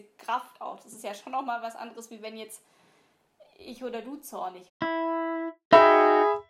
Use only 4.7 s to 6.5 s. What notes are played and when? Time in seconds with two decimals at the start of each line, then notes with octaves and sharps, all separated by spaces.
4.82 E4
5.73 D#4 F#4 G#4 E5 G5 B5